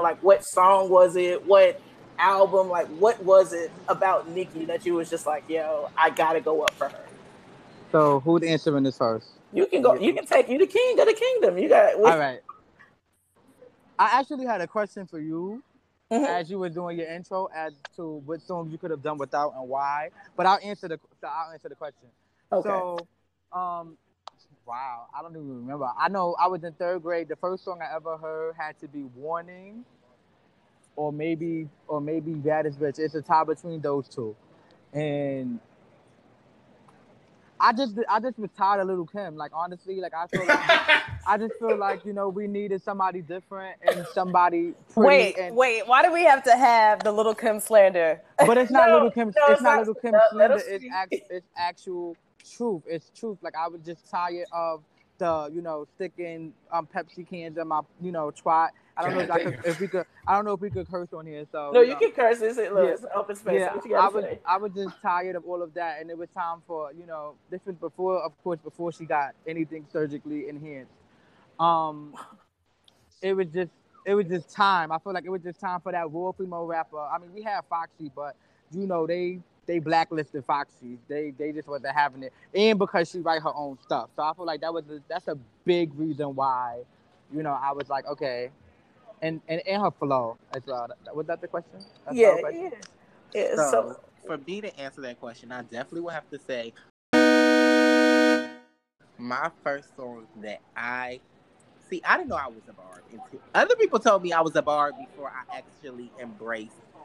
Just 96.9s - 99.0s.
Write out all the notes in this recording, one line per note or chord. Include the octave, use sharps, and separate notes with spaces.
B3 D#4